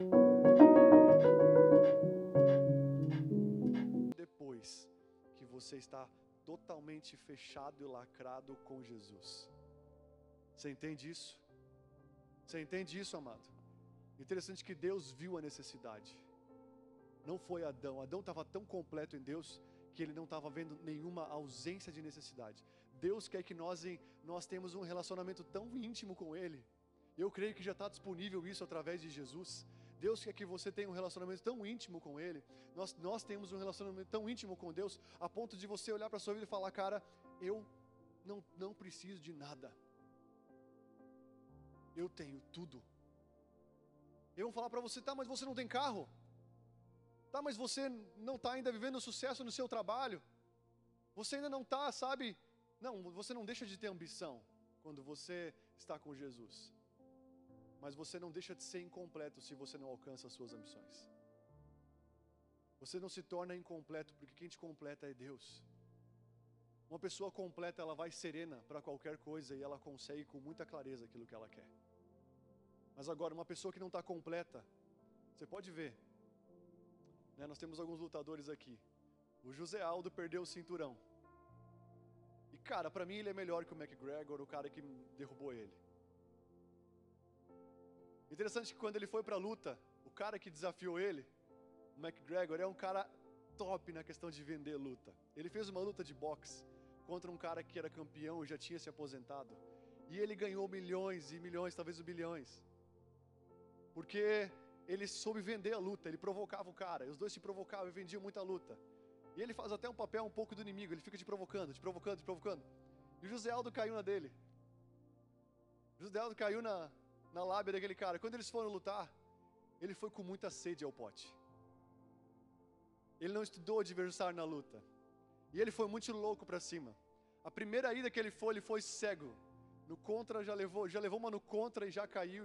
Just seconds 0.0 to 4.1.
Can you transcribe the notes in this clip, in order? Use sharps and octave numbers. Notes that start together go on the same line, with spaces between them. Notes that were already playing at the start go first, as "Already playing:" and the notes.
Already playing: F#3
B3 C#5
B3 C#5
D#4 D#5
B3 C#5
D#4 D#5
D#3 C#5
B4
D#3 C#5
B4
D#4 C#5
F#3
C#3 C#5
C#3
D#3
G#3
B3
B3